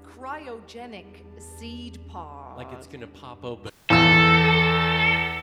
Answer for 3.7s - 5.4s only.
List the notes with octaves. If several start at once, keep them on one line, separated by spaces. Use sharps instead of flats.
E2 A4 E6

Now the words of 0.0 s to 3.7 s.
cryogenic seed pod. Like it's going to pop open.